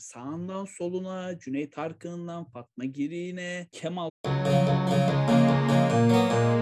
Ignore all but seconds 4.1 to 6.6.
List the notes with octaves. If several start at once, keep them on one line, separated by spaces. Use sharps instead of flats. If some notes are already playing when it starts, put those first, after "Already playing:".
C#2 F#3
C#3 F3
C#2
C#3 F3
C#2 G#3
C#3 F3 A#3
C#2
C#3 F3
A#2
F#3 B3
A#2 G#3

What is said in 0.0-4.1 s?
sağından soluna, Cüneyt Arkın'ından, Fatma Giri'ne, Kemal